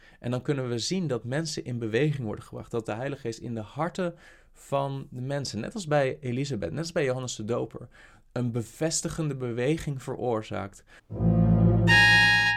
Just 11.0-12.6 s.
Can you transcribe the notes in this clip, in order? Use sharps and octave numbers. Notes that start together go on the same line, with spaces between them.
A1 F3
G#5 A#5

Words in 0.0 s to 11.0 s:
En dan kunnen we zien dat mensen in beweging worden gebracht. Dat de Heilige Geest in de harten van de mensen, net als bij Elisabeth, net als bij Johannes de Doper, een bevestigende beweging veroorzaakt,